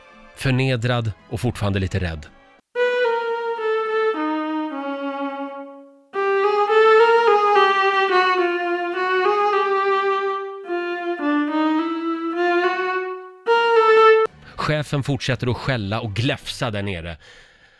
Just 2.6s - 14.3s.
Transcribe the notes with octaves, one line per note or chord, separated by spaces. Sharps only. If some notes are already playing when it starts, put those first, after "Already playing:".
B4
A#4
A4
A4
D#4
C#4
G4
G#4
A4
A#4
G#4
G4
F#4
F4
F#4
G#4
G4
F4
D4
D#4
E4
F4
F#4
A#4
A4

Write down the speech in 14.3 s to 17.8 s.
Chefen fortsätter att skälla och gläfsa där nere.